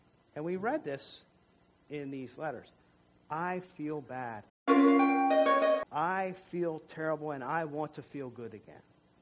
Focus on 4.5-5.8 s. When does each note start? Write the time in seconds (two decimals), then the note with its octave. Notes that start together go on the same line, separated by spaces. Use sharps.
4.67 C#4 F4 A#4 F5
4.87 F5
4.99 G5
5.30 D#5
5.46 C#5
5.62 D#5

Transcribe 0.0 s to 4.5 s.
And we read this in these letters. I feel bad.